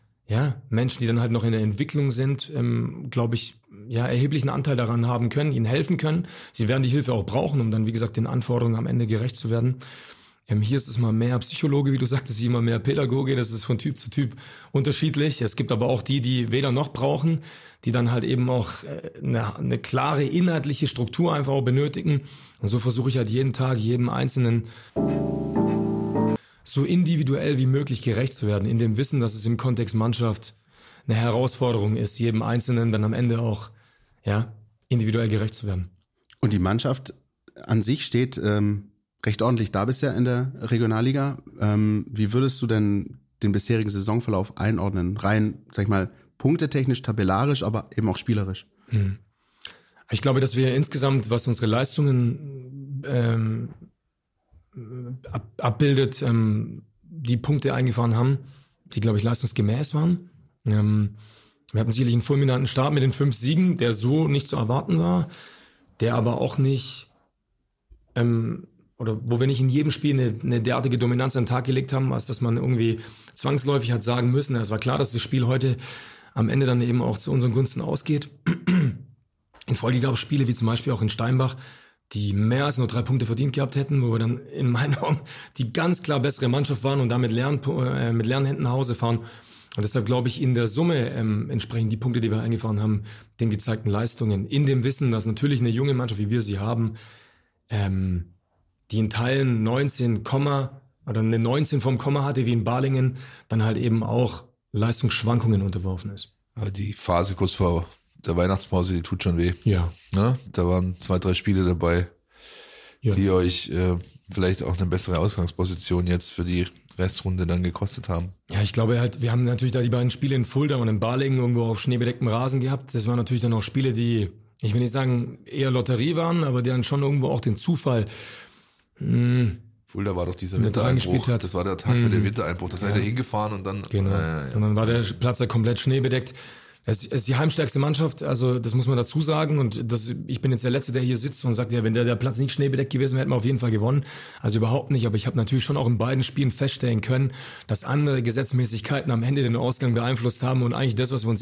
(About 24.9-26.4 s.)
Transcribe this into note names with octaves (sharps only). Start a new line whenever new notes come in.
D2 C#3 E3 G3 D4 E5
A2 E3 G3 D4 A5
A2 E3 A3 D4 A#5